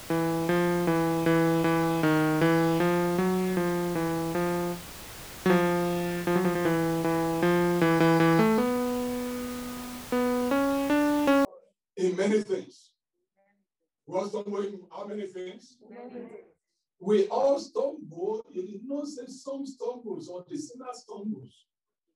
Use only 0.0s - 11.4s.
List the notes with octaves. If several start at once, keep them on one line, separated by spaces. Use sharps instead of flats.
E3
F3
E3
E3
E3
D#3
E3
F3
F#3
F3
E3
F3
F#3
F3
F3
F#3
F3
F3
E3
E3
F3
E3
E3
E3
A3
B3
B3
C#4
D4
C#4